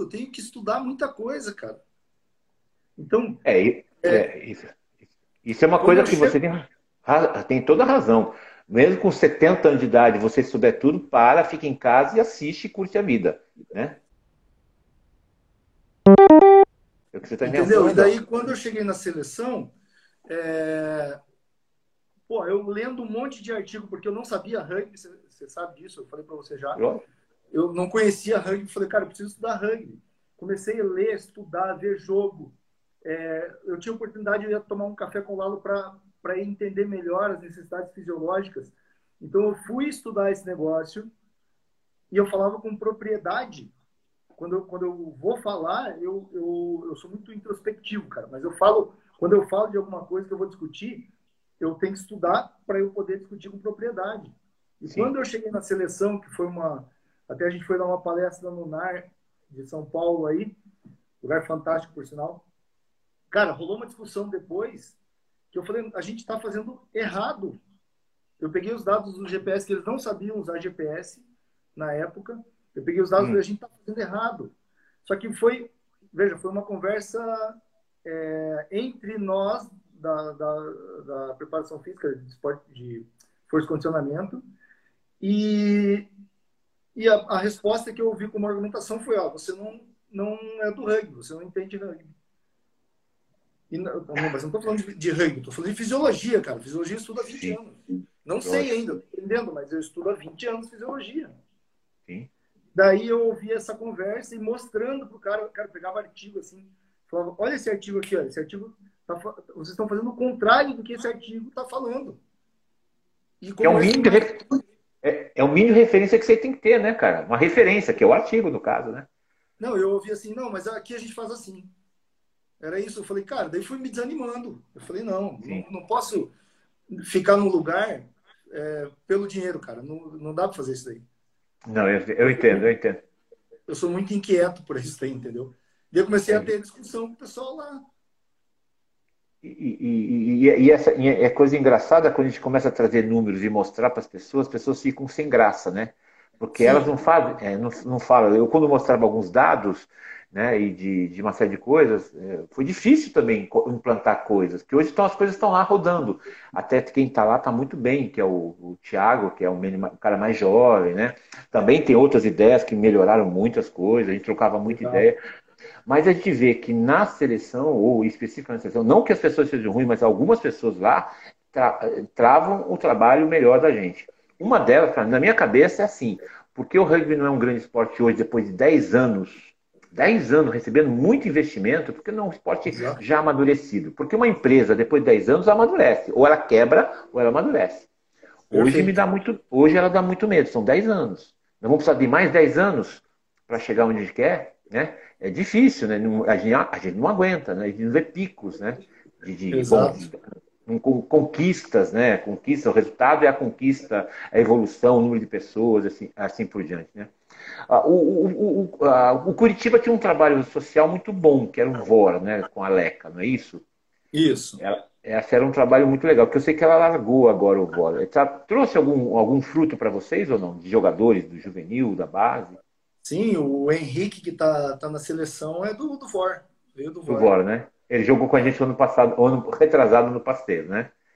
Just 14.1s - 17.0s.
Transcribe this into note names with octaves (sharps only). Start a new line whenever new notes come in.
G3
G4
D#4
G4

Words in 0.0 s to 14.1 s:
Eu tenho que estudar muita coisa, cara. Então. É, é, é isso, isso é uma coisa que você tem, tem toda a razão. Mesmo com 70 anos de idade, você souber tudo, para, fica em casa e assiste e curte a vida. Né?